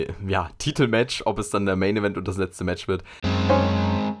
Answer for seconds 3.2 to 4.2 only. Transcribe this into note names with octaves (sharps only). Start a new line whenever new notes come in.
F#2 G#3 C4
C#4 C5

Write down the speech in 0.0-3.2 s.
ja, Titelmatch, ob es dann der Main Event und das letzte Match wird,